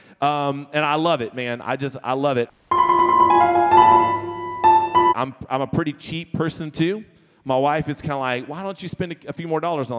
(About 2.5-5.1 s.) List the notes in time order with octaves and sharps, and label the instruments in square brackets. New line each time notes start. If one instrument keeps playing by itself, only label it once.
[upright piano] C6
B5
C6
B5
C6
B5
G#5
F5
G#5
A5
B5
A5
B5
A5
B5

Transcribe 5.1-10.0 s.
I'm, I'm a pretty cheap person too. My wife is kind of like, why don't you spend a, few more dollars on